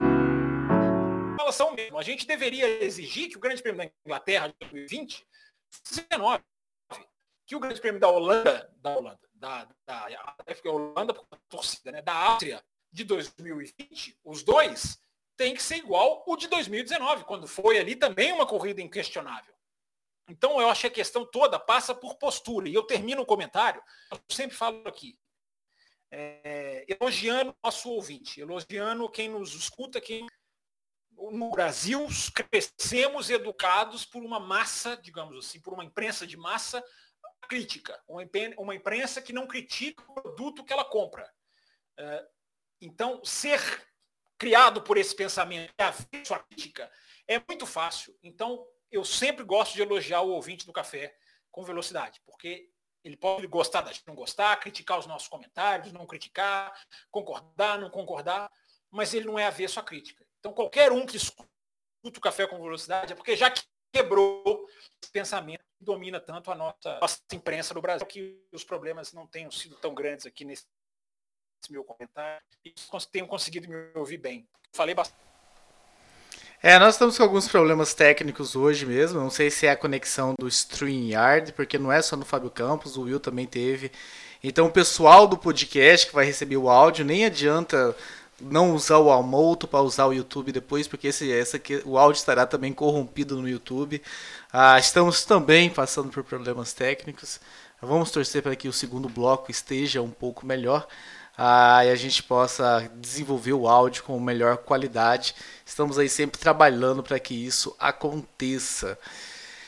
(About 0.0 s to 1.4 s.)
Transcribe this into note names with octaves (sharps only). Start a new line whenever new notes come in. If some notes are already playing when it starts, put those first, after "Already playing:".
Already playing: C#2 C#3 E3 B3 F#4
A2 F#3 A3 C#4 F#4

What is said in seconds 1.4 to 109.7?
elas são mesmo. A gente deveria exigir que o Grande Prêmio da Inglaterra de 2020 19, que o Grande Prêmio da Holanda, da Holanda, da, da, da Holanda torcida, né, da Áustria de 2020, os dois tem que ser igual o de 2019, quando foi ali também uma corrida inquestionável. Então eu acho que a questão toda passa por postura. E eu termino o comentário, eu sempre falo aqui, é, elogiando nosso ouvinte, elogiando quem nos escuta, quem no Brasil crescemos educados por uma massa, digamos assim, por uma imprensa de massa crítica, uma imprensa que não critica o produto que ela compra. É, então, ser criado por esse pensamento, a sua crítica, é muito fácil. Então, eu sempre gosto de elogiar o ouvinte do café com velocidade, porque ele pode gostar da gente, não gostar, criticar os nossos comentários, não criticar, concordar, não concordar, mas ele não é avesso à crítica. Então, qualquer um que escuta o café com velocidade é porque já quebrou esse pensamento que domina tanto a nossa, nossa imprensa no Brasil, que os problemas não tenham sido tão grandes aqui nesse, nesse meu comentário e tenham conseguido me ouvir bem. Falei bastante. É, nós estamos com alguns problemas técnicos hoje mesmo. Não sei se é a conexão do StreamYard, porque não é só no Fábio Campos, o Will também teve. Então o pessoal do podcast que vai receber o áudio, nem adianta não usar o Almoto para usar o YouTube depois, porque esse, esse aqui, o áudio estará também corrompido no YouTube. Ah, estamos também passando por problemas técnicos. Vamos torcer para que o segundo bloco esteja um pouco melhor ah, e a gente possa desenvolver o áudio com melhor qualidade. Estamos aí sempre trabalhando para que isso aconteça.